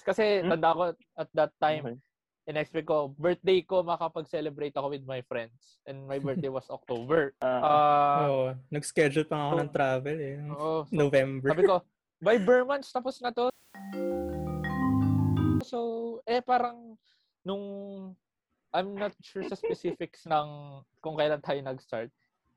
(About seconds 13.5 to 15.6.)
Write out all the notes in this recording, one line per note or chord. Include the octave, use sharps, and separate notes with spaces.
G3
D4 F4 C5
D#2
D#3 G3
B2
G3 C4
G#2
D#3 G#3 D4
F2
D#3 B3 D#4 G4